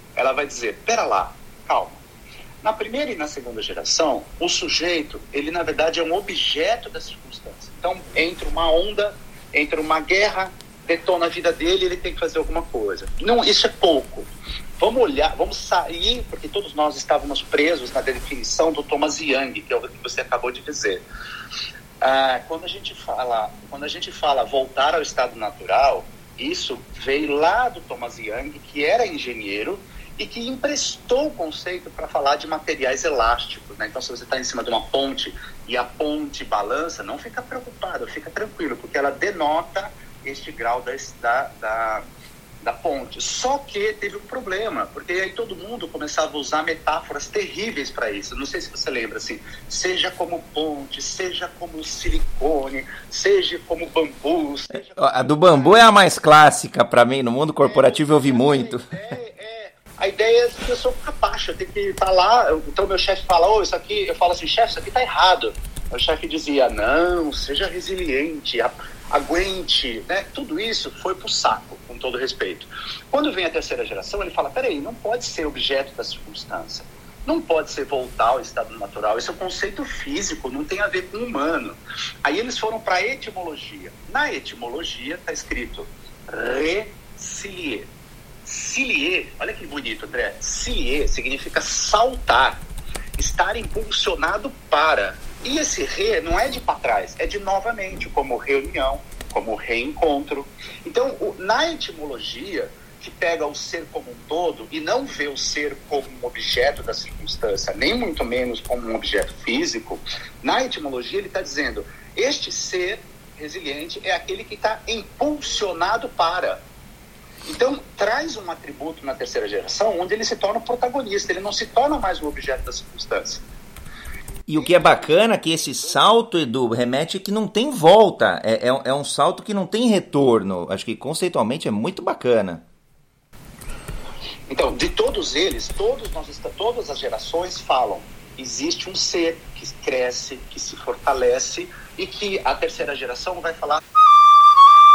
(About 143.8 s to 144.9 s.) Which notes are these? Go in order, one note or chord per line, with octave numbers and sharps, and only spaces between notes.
D#6
D6
C#6
D6